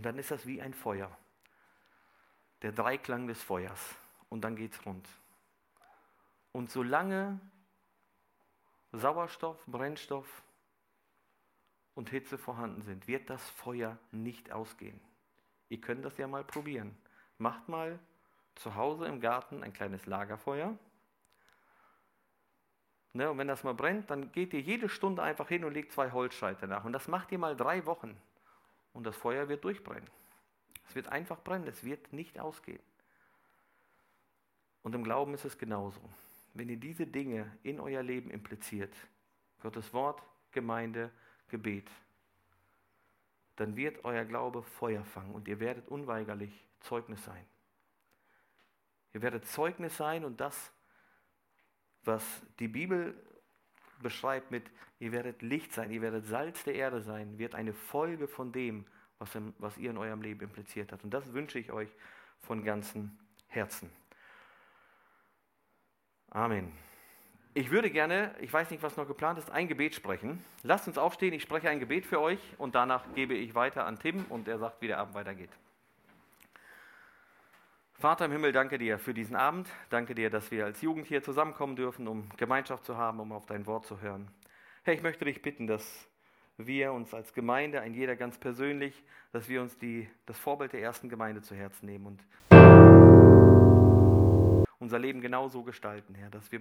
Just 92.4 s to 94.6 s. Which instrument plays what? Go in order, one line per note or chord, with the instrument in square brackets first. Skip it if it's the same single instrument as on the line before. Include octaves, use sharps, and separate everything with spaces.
[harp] E1 G2 G4 E7